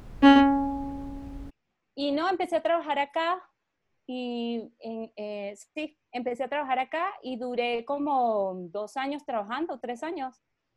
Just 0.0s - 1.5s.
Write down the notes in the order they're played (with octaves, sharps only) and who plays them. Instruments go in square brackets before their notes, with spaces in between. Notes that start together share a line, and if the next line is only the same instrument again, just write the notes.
[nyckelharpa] C#4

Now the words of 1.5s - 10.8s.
Y no, empecé a trabajar acá y eh, sí, empecé a trabajar acá y duré como dos años trabajando, tres años,